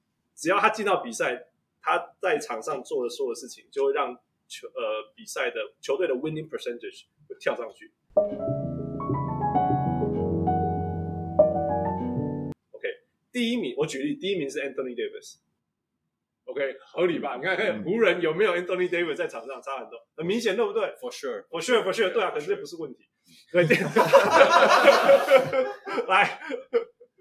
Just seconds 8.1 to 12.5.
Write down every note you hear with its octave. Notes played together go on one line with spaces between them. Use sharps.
G#3 D5
C#4
E5
C#3
E2
G#3
C#4
C#6
C#3 B5
E2 A5
G#3 G#5
C#4 F#5
C#3
E2
G#3
F#2
E3
F#2 F#5
G#3
F#2
E3
F#2
G#3
F#2 D5
E3 F#5
F#2 G#5
F#3 A5
B3
D3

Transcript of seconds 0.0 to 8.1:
只要他进到比赛，他在场上做的所有的事情，就会让 球呃比赛的球队的 winning percentage 会跳上去。